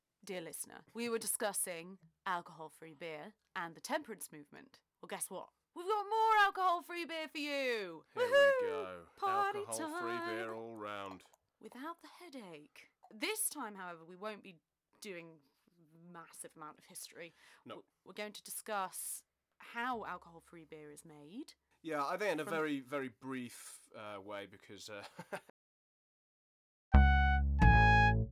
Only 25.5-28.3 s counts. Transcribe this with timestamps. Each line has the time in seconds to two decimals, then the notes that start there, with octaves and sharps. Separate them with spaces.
26.94 C#2 F#5
27.62 A1 G#5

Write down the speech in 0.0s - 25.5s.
dear listener, we were discussing alcohol-free beer and the temperance movement. Well, guess what? We've got more alcohol-free beer for you. Here Woohoo! we go. Party Alcohol-free beer all round. Without the headache. This time, however, we won't be doing massive amount of history. No. We're going to discuss how alcohol-free beer is made. Yeah, I think in a very, very brief uh, way because uh,